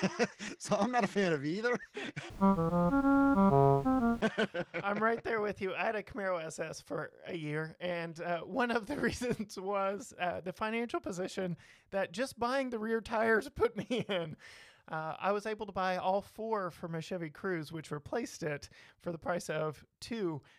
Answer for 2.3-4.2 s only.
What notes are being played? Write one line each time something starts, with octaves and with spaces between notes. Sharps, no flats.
G3
E3
F3
C#4
C#4
G3
C#3
C4
A#3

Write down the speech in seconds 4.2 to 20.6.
I'm right there with you. I had a Camaro SS for a year, and uh, one of the reasons was uh, the financial position that just buying the rear tires put me in. Uh, I was able to buy all four for my Chevy Cruze, which replaced it for the price of two